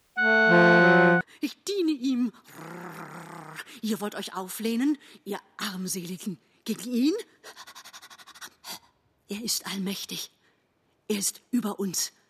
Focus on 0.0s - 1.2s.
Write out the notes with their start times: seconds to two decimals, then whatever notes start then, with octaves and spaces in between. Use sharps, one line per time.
0.18 A3 F#5
0.49 F3
0.80 F#3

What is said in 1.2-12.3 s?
Ich diene ihm. Ihr wollt euch auflehnen, ihr Armseligen, gegen ihn? Er ist allmächtig. Er ist über uns.